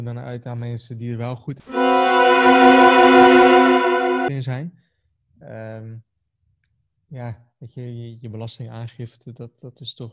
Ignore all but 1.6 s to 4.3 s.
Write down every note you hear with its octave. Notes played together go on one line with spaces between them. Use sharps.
C4 F#4 B4 F5 F#5